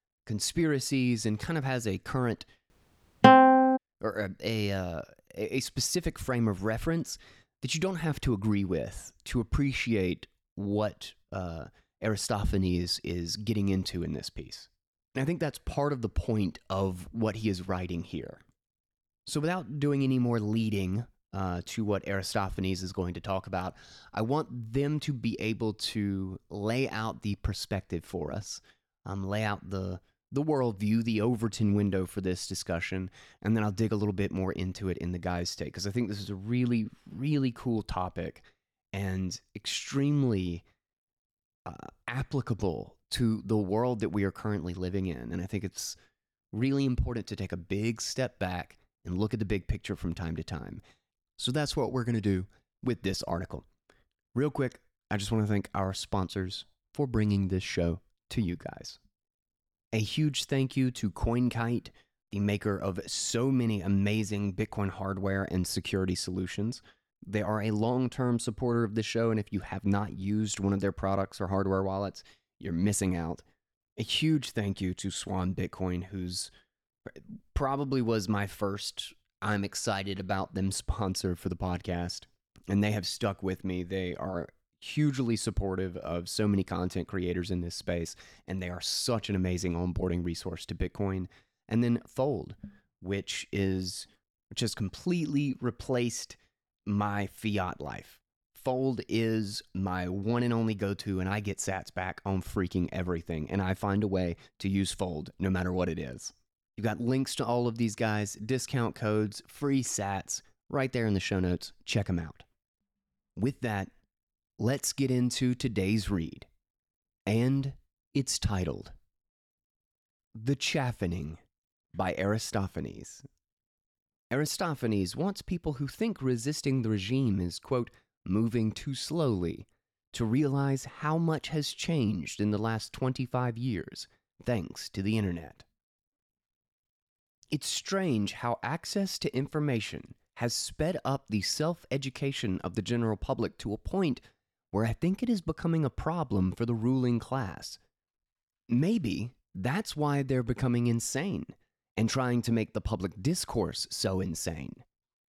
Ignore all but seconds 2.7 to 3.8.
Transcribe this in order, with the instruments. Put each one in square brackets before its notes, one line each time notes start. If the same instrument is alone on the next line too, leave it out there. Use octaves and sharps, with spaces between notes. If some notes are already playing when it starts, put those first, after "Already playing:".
[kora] C4